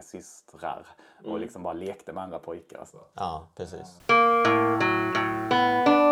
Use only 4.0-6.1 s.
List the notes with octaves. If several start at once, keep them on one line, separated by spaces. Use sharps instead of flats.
A#3
A2
F#3
A2
B3
D4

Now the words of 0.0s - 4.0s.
systrar och liksom bara lekte med andra pojkar och så. Ja, precis.